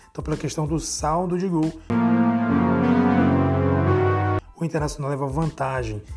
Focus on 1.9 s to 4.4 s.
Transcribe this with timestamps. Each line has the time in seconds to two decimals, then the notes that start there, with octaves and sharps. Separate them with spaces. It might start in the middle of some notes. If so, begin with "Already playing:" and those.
Already playing: A2 F3 A#3
2.49 F#2 C#3 F3
2.82 B3
3.17 F#2 C#3 E3 C4
3.85 G2 D#3 F#4